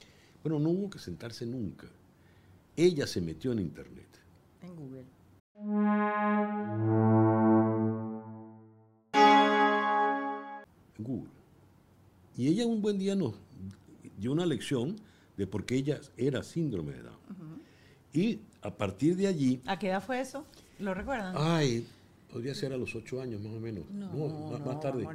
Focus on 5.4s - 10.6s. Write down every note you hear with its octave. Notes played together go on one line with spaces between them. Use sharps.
G#3
A2
G#3 C#4 G#4